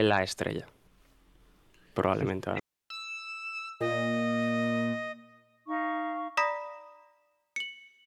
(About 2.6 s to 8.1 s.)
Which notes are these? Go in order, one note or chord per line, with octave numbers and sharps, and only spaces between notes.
E6
A#2 D#5
D#4 F5 C#6
D5 A#5 B5 D#6 A#6 B6
C#7 F#7